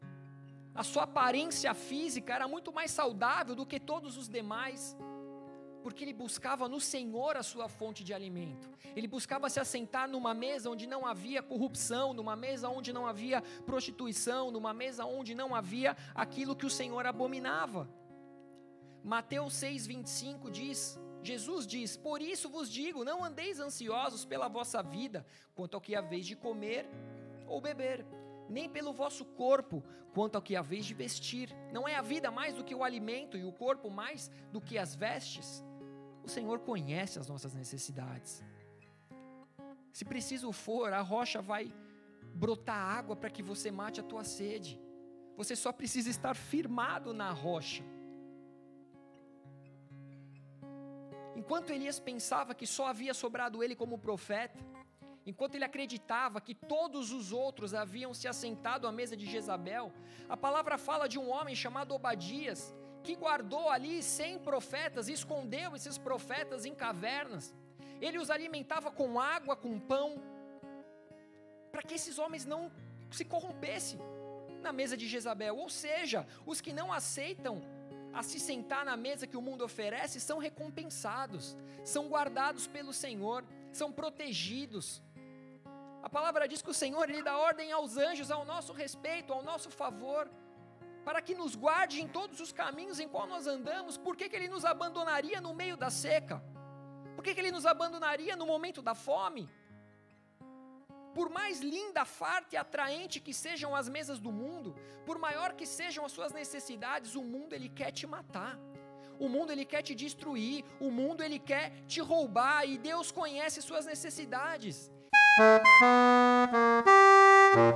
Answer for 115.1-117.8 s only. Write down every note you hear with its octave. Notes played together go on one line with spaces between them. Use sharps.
G#5
A3
C6
B3
A#3
G4
A#2